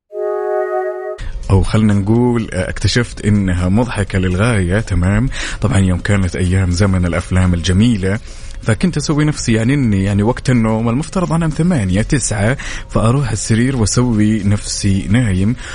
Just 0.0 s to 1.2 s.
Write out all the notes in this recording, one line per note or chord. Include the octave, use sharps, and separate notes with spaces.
F#4 G#4 D#5